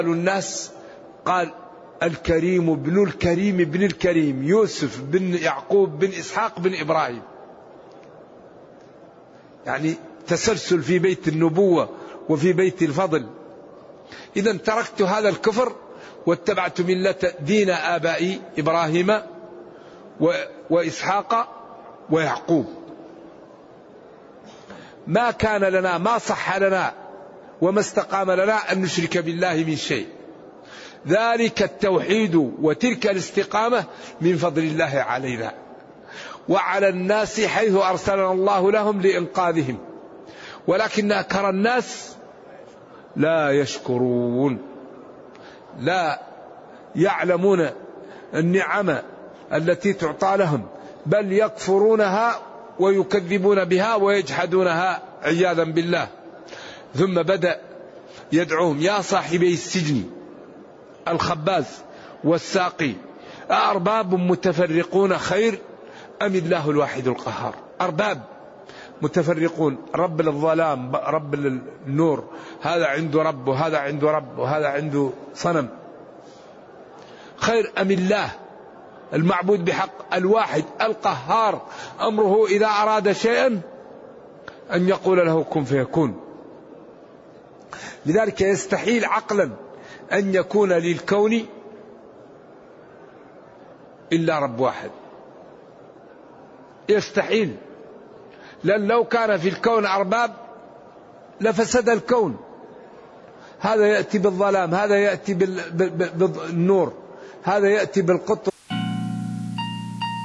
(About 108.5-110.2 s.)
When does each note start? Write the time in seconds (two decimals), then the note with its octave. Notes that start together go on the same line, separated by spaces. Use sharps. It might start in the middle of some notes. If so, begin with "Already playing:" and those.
108.70 A#2 F3 G#3 C#4 F#5
109.58 A#5
110.02 A#5